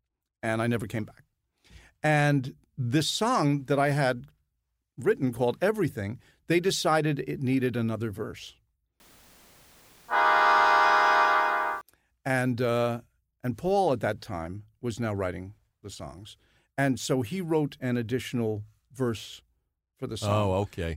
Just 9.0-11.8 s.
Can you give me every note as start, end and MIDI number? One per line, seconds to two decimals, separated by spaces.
10.12 11.78 58
10.12 11.78 63
10.12 11.78 65
10.12 11.78 67
10.12 11.78 68
10.12 11.78 71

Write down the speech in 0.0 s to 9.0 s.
And I never came back. And this song that I had written called Everything, they decided it needed another verse.